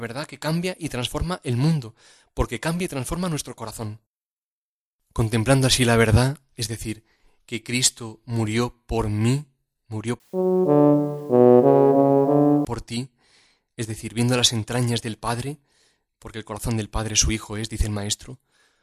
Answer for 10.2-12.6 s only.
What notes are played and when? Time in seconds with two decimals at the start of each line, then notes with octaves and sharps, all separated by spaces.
10.34 F#3
10.66 D3
11.31 B2
11.63 C#3
11.95 C#3
12.27 D3